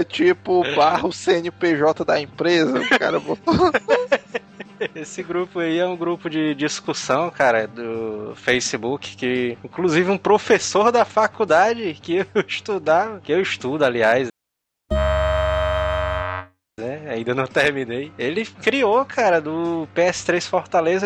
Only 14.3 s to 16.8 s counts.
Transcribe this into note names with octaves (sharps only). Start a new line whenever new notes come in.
C#2 F#2 D#5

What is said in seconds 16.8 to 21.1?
né? Ainda não terminei. Ele criou, cara, do PS3 Fortaleza